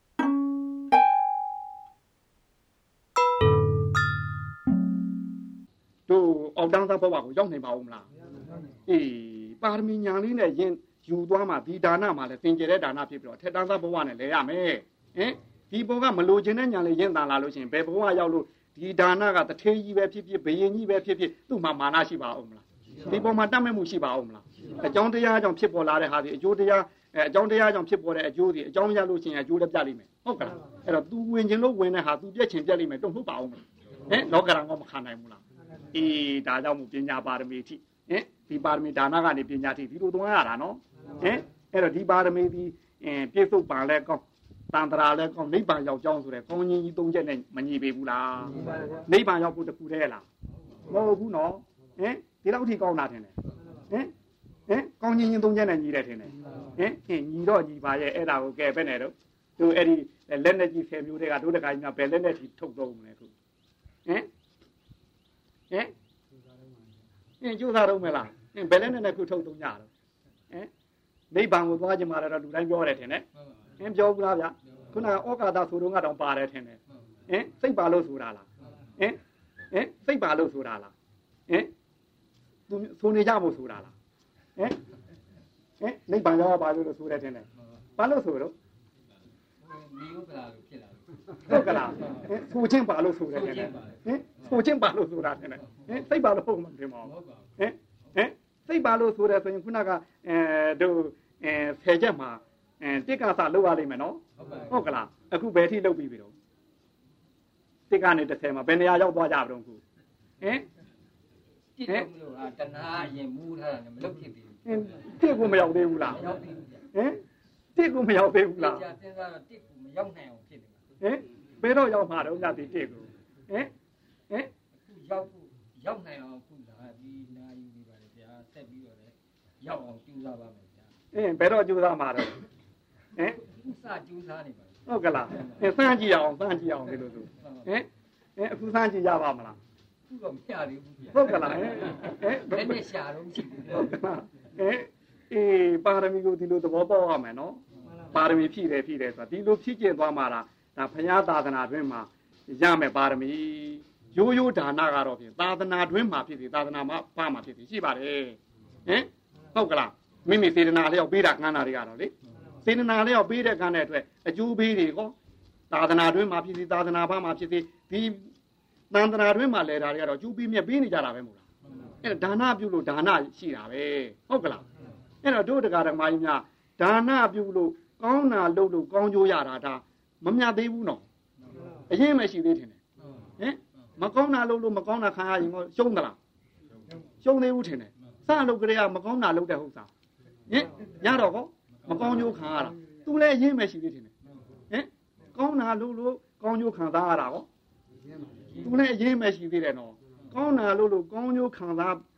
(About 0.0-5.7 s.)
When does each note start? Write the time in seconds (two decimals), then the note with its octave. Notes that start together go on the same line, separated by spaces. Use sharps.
0.19 C#4 D#4
0.92 G5 G#5
3.16 B4 B5 E6
3.41 F#2 A2 D3 A4
3.95 D#6 F6 A6
4.67 F#3 A3 C4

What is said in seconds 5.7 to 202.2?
တို့အောက်တန်းသားဘဝကိုရောက်နိုင်ပါဦးမလားအေးပါရမီညာလေးနဲ့ရင်ယူသွားမှဒီဒါနမှာလည်းသင်ကျတဲ့ဒါနဖြစ်ပြီးတော့ထက်တန်းသားဘဝနဲ့လဲရမယ်ဟင်ဒီပုံကမလိုချင်တဲ့ညာလေးရင်တန်လာလို့ရှိရင်ဘယ်ဘဝရောက်လို့ဒီဒါနကတထေးကြီးပဲဖြစ်ဖြစ်ဘယင်ကြီးပဲဖြစ်ဖြစ်သူ့မှာမာနရှိပါဦးမလားဒီပုံမှာတတ်မဲ့မှုရှိပါဦးမလားအကြောင်းတရားကြောင့်ဖြစ်ပေါ်လာတဲ့ဟာဒီအကျိုးတရားအဲအကြောင်းတရားကြောင့်ဖြစ်ပေါ်တဲ့အကျိုးဒီအကြောင်းရလို့ရှိရင်အကျိုးလည်းပြလိမ့်မယ်ဟုတ်ကလား အဲ့တော့ तू ဝင်ခြင်းလို့ဝင်တဲ့ဟာ तू ပြက်ချင်ပြက်လိမ့်မယ်တုံ့ဟုတ်ပါဦးမလား ဟင်လောကရန်ကမခံနိုင်ဘူးလားအေးဒါကြောင့်မို့ပညာပါရမီထိဟင်ဒီပါရမီဒါနကနေပညာထိဒီလိုသွားရတာနော်ဟင်အဲ့တော့ဒီပါရမီဒီအင်းပြည့်စုံပါလဲကောင်းတန်တရာလဲကောင်းနိဗ္ဗာန်ရောက်ကြောင်းဆိုတဲ့ကောင်းကြီးကြီးသုံးချက်နဲ့မညီပေဘူးလားနိဗ္ဗာန်ရောက်ဖို့တခုတည်းလားမဟုတ်ဘူးနော်ဟင်ဒီလောက်ထိကောင်းတာထင်တယ်ဟင်ဟင်ကောင်းကြီးကြီးသုံးချက်နဲ့ညီတယ်ထင်တယ်ဟင်ဟင်ညီတော့ညီပါရဲ့အဲ့ဒါကိုကဲပဲ့နေတော့သူအဲ့ဒီလက်နဲ့ကြီးဆယ်မျိုးတွေကတို့တခါကြီးများဘယ်လက်နဲ့ထိထုတ်တော့မလဲခုဟင်ဟင်ဟင်ကျိုးစားတော့မလားဟင်ဘယ်လက်နဲ့ခုထုတ်တော့ညတော့ဟင်နိဗ္ဗာန်ကိုသွားကြမှာတော့လူတိုင်းပြောတယ်ထင်တယ်ဟင်ပြောဘူးလားဗျခုနကဩကာသဆိုတော့ကတော့ပါတယ်ထင်တယ်ဟင်စိတ်ပါလို့ဆိုတာလားဟင်ဟင်စိတ်ပါလို့ဆိုတာလားဟင်သူဆိုနေကြမို့ဆိုတာလားဟင်ဟင်နိဗ္ဗာန်ရောက်ပါလို့ဆိုတယ်ထင်တယ်ဘာလို့ဆိုတော့ဒီဥပ္ပဒါလို့ဖြစ်လာလို့ဟုတ်ကလားဟင်ဆိုချင်းပါလို့ဆိုတယ်ထင်တယ်ဟင်ဆိုချင်းပါလို့ဆိုတာထင်တယ်ဟင်စိတ်ပါလို့ဟုတ်မှာထင်ပါဘူးဟင်ဟင်စိတ်ပါလို့ဆိုတယ်ဆိုရင်ခုနကအဲတို့အဲဆယ်ချက်မှာအဲတစ်ကစားလောက်ရလိမ့်မယ်နော်ဟုတ်ကလားအခုဘယ်ထိလောက်ပြီးပြီတော့ တစ်ကနေ30မှာဘယ်နေရာရောက်သွားကြပါတော့ခု ဟင်တစ်တော့မလို့ဟာတဏှာရင်မူးထားတာမလုပ်ဖြစ်သေးဘူးဟင်တစ်ကိုမရောက်သေးဘူးလားမရောက်သေးဘူးဟင်တစ်ကိုမရောက်သေးဘူးလားကြာစဉ်းစားတော့တစ်ကိုမရောက်နိုင်အောင်ဖြစ်နေမှာဟင်ဘယ်တော့ရောက်မှာတော့ညတိတစ်ကိုဟင်ဟင်ရောက်ရောက်နိုင်အောင်ခုလာဒီနာယူနေပါလေဗျာဆက်ပြီးတော့လည်းရောက်အောင်ကြိုးစားပါမယ်ဗျာအင်းဘယ်တော့ကြိုးစားမှာတော့ဟင်ဥစားကြိုးစားနေပါဟုတ်ကလားအင်းစမ်းကြည့်အောင်စမ်းကြည့်အောင်ဒီလိုဆိုဟင်ဟင်အခုစမ်းကြည့်ရပါမလားခုတော့မရသေးဘူးဗျာဟုတ်ကလားဟင်ဟင်ဘယ်နဲ့ရှာတော့ရှိဘူးဟုတ်ကလားဟင်အေးပါရမီကိုဒီလိုသဘောပေါက်ရမယ်နော်ပါရမီဖြည့်တယ်ဖြည့်တယ်ဆိုတာဒီလိုဖြည့်ကျင့်သွားမှာလားဒါဘုရားသာသနာတွင်မှာရမယ်ပါရမီရိုးရိုးဒါနကတော့ဖြင့်သာသနာတွင်မှာဖြစ်စီသာသနာမှာပါမှာဖြစ်စီရှိပါတယ်ဟင်ဟုတ်ကလားမိမိစေတနာလျောက်ပေးတာခန္ဓာတွေကတော့လေစေတနာလျောက်ပေးတဲ့ခန္ဓာအတွက်အကျိုးပေးတွေကောသာသနာတွင်မှာဖြစ်စီသာသနာဘာမှာဖြစ်စီဒီသန္တနာတွင်မှာလဲတာတွေကတော့အကျိုးပေးမြတ်ပေးနေကြတာပဲမို့လားအဲ့ဒါဒါနပြုလို့ဒါနရှိတာပဲဟုတ်ကလားအဲ့တော့တို့တရားဓမ္မကြီးများဒါနပြုလို့ကောင်းတာလုပ်လို့ကောင်းကျိုးရတာဒါမမြတ်သေးဘူးနော်အရင်မရှိသေးတယ်ဟင်မကောင်းတာလုပ်လို့မကောင်းတာခံရရင်ရှုံးသလားရှုံးသေးဘူးထင်တယ်စလုပ်ကြရမကောင်းတာလုပ်တဲ့ဟုတ်စားဟင်ညတော့ကောမကောင်းကျိုးခံရတာသူလည်းအရင်မရှိသေးတယ်ဟင်ကောင်းတာလုပ်လို့ကောင်းကျိုးခံစားရတာကောသူလည်းအရင်မရှိသေးတယ်နော်ကောင်းတာလုပ်လို့ကောင်းကျိုးခံစား